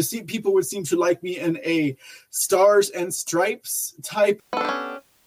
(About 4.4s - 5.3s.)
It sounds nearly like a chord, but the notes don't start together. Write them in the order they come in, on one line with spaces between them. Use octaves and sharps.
B3 A4 D4 G4 C#4